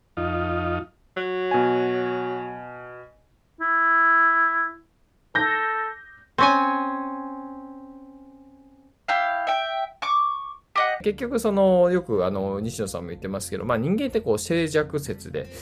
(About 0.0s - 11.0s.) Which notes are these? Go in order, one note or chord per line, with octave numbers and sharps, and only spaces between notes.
F2 D#4 F4
F#3
B2 G#5
E4
A4 G6 A#6
C4 C#4 G#5
E4 G4 F5
E5 G5
C#6 D6
G4 D#5 F#5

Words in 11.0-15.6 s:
結局その、よくあの、西野さんも言ってますけど、まあ人間ってこう静寂説で、